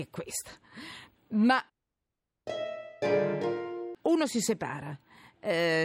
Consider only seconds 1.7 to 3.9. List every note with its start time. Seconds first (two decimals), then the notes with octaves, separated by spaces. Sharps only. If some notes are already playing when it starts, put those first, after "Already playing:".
2.47 D#5 E5
3.02 D3 D#3 G3 F4 G#4 D5
3.41 F4 A#4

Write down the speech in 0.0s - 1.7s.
è questa. Ma